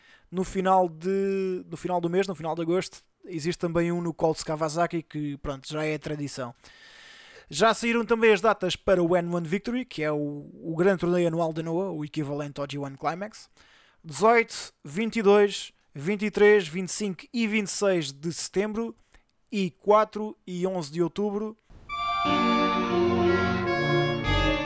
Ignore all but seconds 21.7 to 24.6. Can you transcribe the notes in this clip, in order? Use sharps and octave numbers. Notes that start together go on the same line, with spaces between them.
F5 G5 D6
F#3 A#3 D4
F#2 A#2 F4 F#4
C#4
A#2 D3 C#5
F#1 D4 D#4 G#4 C#5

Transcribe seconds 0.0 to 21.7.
no final, de, no final do mês, no final de agosto, existe também um no Colts Kawasaki, que pronto, já é tradição. Já saíram também as datas para o N1 Victory, que é o, o grande torneio anual da NOAA, o equivalente ao G1 Climax. 18, 22, 23, 25 e 26 de setembro e 4 e 11 de outubro.